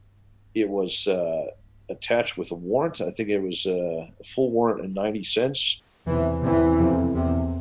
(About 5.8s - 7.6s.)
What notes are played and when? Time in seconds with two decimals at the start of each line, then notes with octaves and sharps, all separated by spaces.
6.06 E2 C3 E3
6.42 E2 C3 E3
6.77 F2 C3
7.14 E2 C3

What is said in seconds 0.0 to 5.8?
it was uh, attached with a warrant. I think it was uh, a full warrant and ninety cents.